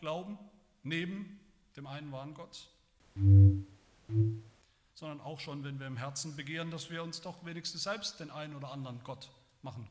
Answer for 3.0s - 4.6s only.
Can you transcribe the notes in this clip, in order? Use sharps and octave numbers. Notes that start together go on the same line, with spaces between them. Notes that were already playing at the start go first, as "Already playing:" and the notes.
G2
A2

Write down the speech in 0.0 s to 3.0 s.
glauben, neben dem einen wahren Gott,